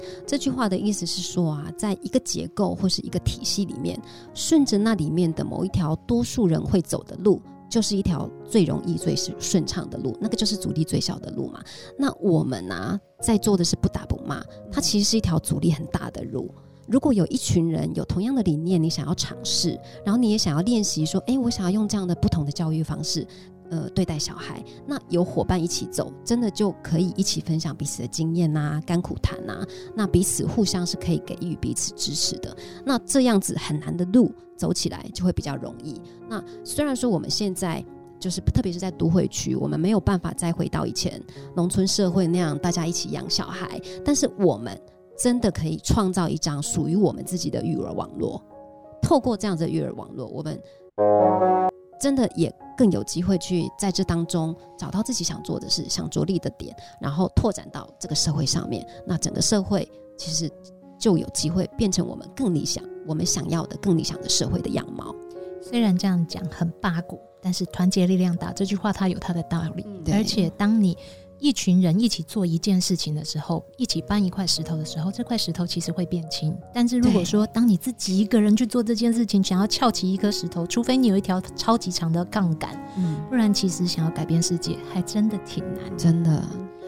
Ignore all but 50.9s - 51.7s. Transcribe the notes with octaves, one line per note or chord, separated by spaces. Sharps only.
G#2
F#3
F#3